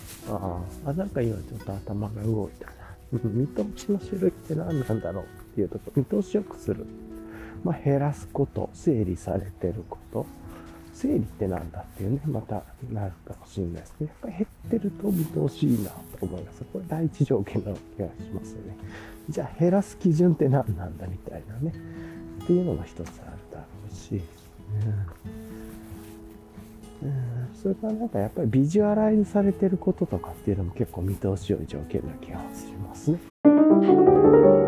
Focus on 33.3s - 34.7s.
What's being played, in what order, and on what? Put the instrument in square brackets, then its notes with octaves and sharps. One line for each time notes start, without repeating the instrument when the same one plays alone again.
[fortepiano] D4
D#4
G3 E4
D3 F#4
F#4
D2 G4
G#4
D2 A4
A#4
G3 C#5